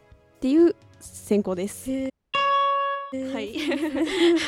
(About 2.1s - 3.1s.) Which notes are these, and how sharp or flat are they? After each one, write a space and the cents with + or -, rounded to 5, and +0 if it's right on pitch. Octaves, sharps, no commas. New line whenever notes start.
C#5 +10